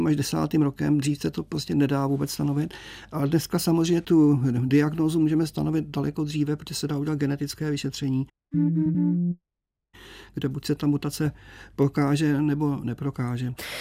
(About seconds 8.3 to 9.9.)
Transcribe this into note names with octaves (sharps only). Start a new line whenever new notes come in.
E3 D4
D#4
E3
F3 D4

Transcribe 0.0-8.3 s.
až 10. rokem, dřív se to prostě nedá vůbec stanovit. Ale dneska samozřejmě tu diagnózu můžeme stanovit daleko dříve, protože se dá udělat genetické vyšetření,